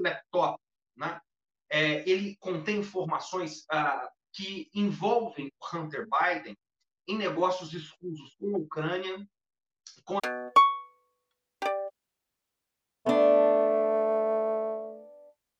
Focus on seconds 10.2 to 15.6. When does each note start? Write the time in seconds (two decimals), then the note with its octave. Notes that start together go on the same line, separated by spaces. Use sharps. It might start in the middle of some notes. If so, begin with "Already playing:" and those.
10.23 B2
10.56 C#6
11.62 G4 D5
13.06 A3 B3 D4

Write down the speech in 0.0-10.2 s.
laptop, né, é, ele contém informações ah, que envolvem o Hunter Biden em negócios escusos com a Ucrânia, com